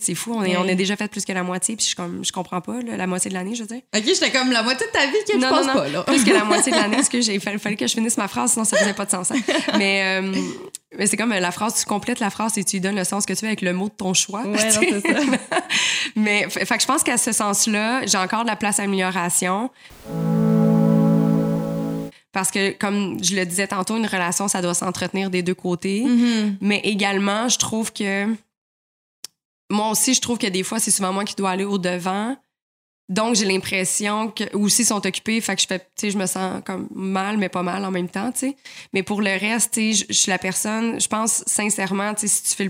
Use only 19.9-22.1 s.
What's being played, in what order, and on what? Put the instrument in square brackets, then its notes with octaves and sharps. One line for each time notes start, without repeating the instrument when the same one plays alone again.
[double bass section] E3 A3 C#4